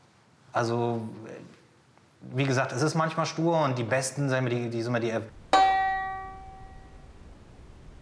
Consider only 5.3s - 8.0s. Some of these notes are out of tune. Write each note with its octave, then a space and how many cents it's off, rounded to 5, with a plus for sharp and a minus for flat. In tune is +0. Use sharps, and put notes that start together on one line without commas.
G4 -40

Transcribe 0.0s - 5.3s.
also wie gesagt, es ist manchmal stur und die besten, sagen wir, die, die, die